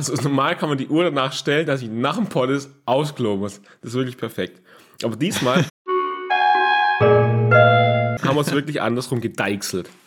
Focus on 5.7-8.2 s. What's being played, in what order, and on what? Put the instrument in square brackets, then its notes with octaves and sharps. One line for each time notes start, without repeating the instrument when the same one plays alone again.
[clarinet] F#4
[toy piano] F#5 [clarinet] G#5
[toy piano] F#4
[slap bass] A#2 A3 [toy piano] G#4 A#4 D5
[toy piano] B4 D#5 [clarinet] F5